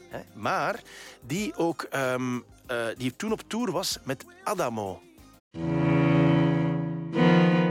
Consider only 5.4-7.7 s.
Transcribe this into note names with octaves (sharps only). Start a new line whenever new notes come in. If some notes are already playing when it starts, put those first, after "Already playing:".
E2 C#3
D#3 F3 B3